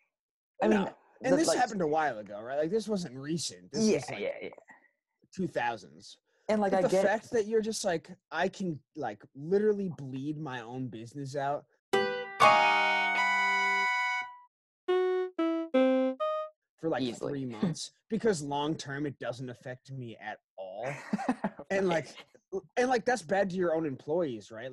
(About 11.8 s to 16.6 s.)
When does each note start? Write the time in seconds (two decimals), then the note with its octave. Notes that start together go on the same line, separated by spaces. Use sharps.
11.93 G4 B4
12.40 G3 D#4 D#5 F5 F#5 G#5 C#6 D6
13.16 B5
14.88 F#4
15.39 E4
15.75 C4
16.20 D#5